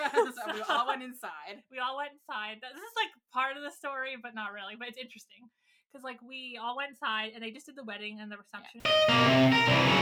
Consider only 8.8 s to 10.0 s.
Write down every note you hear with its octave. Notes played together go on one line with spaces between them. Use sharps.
D#5
B2 A#3
C3
A#4
C2 E3
C#3 F#3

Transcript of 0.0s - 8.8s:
so we all went inside. we all went inside. This is like part of the story, but not really. But it's interesting because like we all went inside and they just did the wedding in the reception